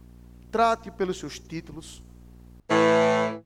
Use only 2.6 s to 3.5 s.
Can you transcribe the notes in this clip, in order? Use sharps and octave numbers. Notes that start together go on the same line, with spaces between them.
A2 E3